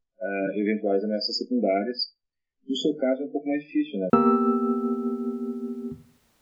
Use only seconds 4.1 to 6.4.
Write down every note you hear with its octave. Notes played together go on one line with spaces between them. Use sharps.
A#3 B3 G4 E6